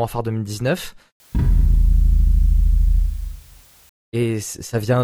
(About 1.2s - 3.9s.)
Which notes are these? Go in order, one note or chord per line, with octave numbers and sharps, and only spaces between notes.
E1 C#2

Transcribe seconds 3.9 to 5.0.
et ça vient